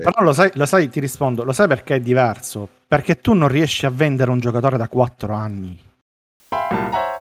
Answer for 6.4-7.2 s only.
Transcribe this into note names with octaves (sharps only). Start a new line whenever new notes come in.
E5 F5 G5 G#5 B5 C6
C2 A#2 F#3 G3 A5
C5 C#5 E5 F#5 G#5 A#5